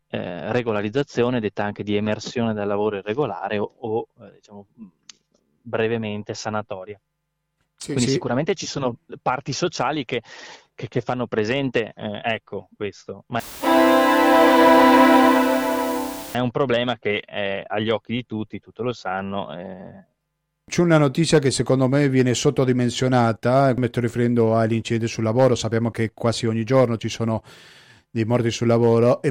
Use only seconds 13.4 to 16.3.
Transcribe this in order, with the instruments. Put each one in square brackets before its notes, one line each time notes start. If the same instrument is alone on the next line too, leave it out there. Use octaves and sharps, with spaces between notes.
[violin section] C4 D4 E4 B4